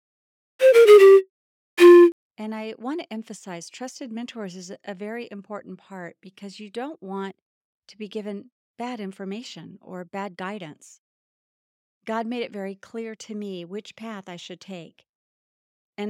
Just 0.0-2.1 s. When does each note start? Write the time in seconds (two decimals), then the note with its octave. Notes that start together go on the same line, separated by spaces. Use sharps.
0.61 C5
0.73 A#4
0.87 G#4
0.99 G4
1.79 F4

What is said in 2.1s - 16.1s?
and I want to emphasize trusted mentors is a very important part because you don't want to be given bad information or bad guidance. God made it very clear to me which path I should take. And